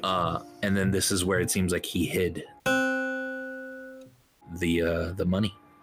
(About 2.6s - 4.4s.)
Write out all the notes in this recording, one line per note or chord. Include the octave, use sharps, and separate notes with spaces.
C4 F#6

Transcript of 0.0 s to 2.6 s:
Uh, and then this is where it seems like he hid